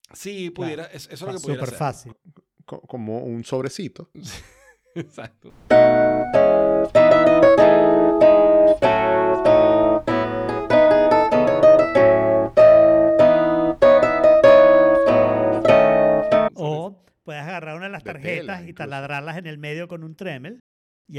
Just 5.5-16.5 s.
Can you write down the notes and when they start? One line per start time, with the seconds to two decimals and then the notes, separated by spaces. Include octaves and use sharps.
5.70 B2 A3 D#4 F#5
6.33 E3 G#3 C#4
6.95 E3 B3 D#4 E5
7.11 E5
7.26 D#5
7.43 C#5
7.57 E3 A3 D#4 G#4
8.21 E3 G#3 D#4
8.82 A2 F#3 A3 C#4 F#4
9.45 A2 E3 A3 D#4
10.07 A2 F#3 B3 E4
10.49 G#4
10.70 E3 B3 D#4 B4
10.91 G#4
11.11 A4
11.31 C#3 E3 B3 D#4 A4
11.47 C#5
11.63 D#5
11.79 E5
11.95 A2 F#3 C#4
12.57 A2 E3 A3 D#5
13.19 E3 B3 D#4
13.82 E3 B3 D#4 C#5
14.03 E5
14.24 D#5
14.44 E3 B3 D#4 C#5
15.06 A2 F#3 B3 D#4
15.65 E5
15.68 D#3 A3 C#4 D#5
16.31 D#3 A3 D#4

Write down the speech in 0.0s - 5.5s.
Sí, pudiera, es- eso es lo que pudiera Súper fácil. co- como un sobrecito. Exacto.